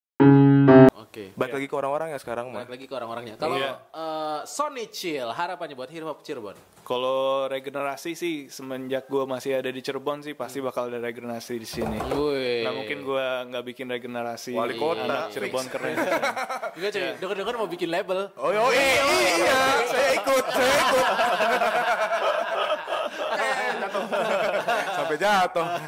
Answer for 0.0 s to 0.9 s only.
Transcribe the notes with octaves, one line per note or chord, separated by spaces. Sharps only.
C#3
C3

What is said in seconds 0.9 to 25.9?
Oke. Balik lagi ke orang-orangnya sekarang mah. Balik lagi ke orang-orangnya. Kalau Iya. eh, Sony Chill, harapannya buat hip hop Cirebon. Kalau regenerasi sih semenjak gue masih ada di Cirebon sih pasti bakal ada regenerasi di sini. Wih. Nah mungkin gue nggak bikin regenerasi Wali kota. anak Cirebon keren. Enggak cuy, denger-denger mau bikin label. Oh, oh iya, iya, saya ikut, saya ikut. Sampai jatuh.